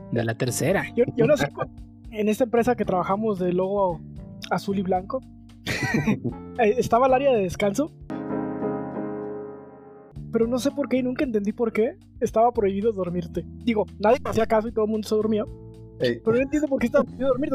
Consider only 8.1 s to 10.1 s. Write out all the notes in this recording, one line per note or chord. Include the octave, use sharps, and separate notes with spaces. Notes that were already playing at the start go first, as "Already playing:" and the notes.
Already playing: F2 C#3 G#3 C4 D#4
F2 C#3 G#3 C4 D#4
F2 C#3 G#3 C4 D#4
C#3 G#3 C4 D#4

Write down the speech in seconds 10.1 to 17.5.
pero no sé por qué y nunca entendí por qué estaba prohibido dormirte. Digo, nadie hacía caso y todo el mundo se dormía. Ey, Pero no entiendo por qué estaba prohibido dormirte.